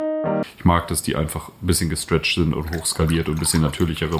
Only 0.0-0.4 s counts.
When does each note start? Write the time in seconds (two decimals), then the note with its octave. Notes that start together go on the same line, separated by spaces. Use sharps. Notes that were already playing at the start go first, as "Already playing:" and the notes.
Already playing: D#4
0.24 D#3 G3 A#3